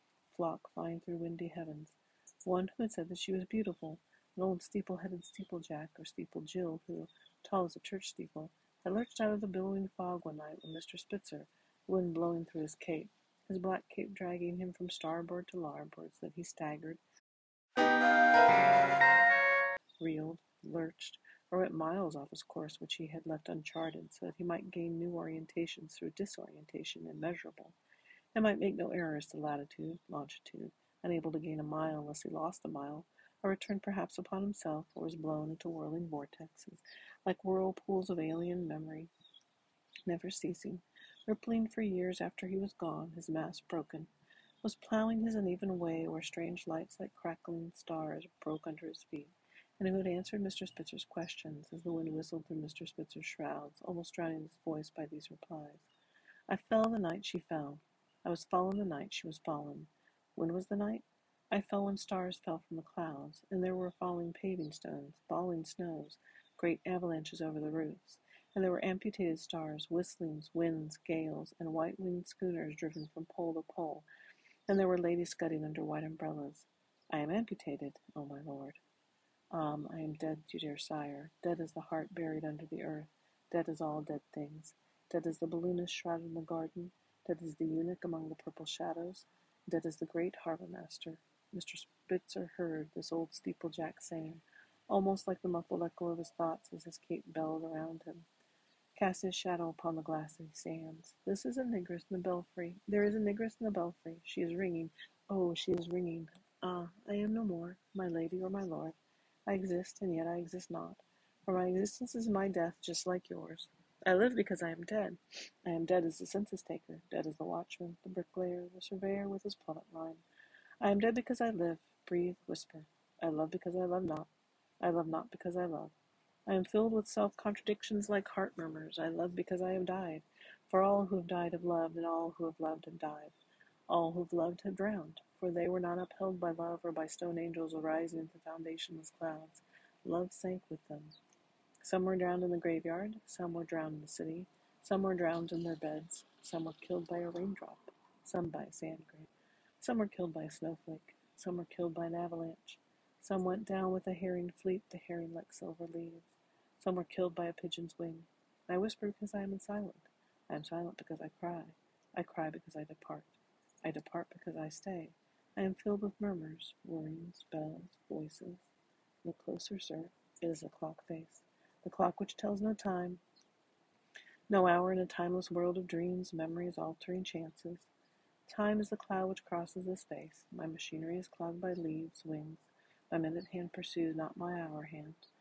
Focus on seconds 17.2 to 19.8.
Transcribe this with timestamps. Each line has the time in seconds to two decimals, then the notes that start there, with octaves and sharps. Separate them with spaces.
17.77 B3 D#4 G4 G5
18.02 F5
18.34 A#4 B4 E5
18.49 C#3 F#3 G3
19.01 C5 A#5
19.30 C#5